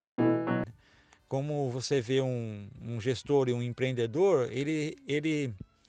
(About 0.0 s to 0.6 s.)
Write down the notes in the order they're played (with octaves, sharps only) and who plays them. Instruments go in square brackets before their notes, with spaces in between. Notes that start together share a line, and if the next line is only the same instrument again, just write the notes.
[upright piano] B2 A3 E4 [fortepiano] E3
[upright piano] B2 [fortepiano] F#3